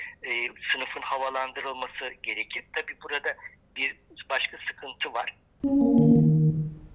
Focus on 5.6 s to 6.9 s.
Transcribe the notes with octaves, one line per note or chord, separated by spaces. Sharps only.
C#4
A#3
D#3
D#3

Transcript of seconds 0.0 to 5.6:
e, sınıfın havalandırılması gerekir. Tabi burada bir başka sıkıntı var.